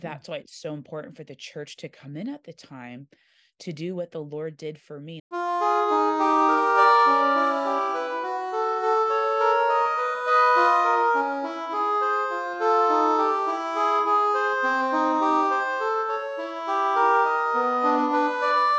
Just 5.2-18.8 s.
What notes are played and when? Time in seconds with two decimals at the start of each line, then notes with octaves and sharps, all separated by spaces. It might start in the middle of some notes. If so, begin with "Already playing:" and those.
5.32 F4
5.61 G#4
5.90 D#4
6.19 G4
6.49 A#4
6.77 D5
7.06 C#4
7.35 E4
7.65 G4
7.94 B4
8.23 F#4
8.52 A4
8.82 A4
9.10 C#5
9.40 A#4
9.69 D#5
9.98 B4
10.27 D#5
10.56 F4
10.85 A#4
11.15 C#4
11.43 E4
11.72 G#4
12.01 C5
12.31 F4
12.60 A4
12.89 D#4
13.18 G4
13.47 E4
13.75 G#4
14.05 G#4
14.34 C5
14.64 C4
14.92 D#4
15.21 G4
15.50 C5
15.80 A4
16.09 C#5
16.38 E4
16.67 G4
16.96 A#4
17.25 D#5
17.54 B3
17.83 D4
18.13 B4
18.42 D5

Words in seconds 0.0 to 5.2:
that's why it's so important for the church to come in at the time to do what the Lord did for me.